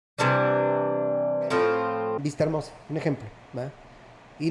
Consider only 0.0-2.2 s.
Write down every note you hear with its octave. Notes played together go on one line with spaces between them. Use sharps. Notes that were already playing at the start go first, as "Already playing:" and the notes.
C3 E3 G3 D4
A2 F3 C4 F4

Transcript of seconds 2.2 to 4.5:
Vista Hermosa, un ejemplo, ¿va? Y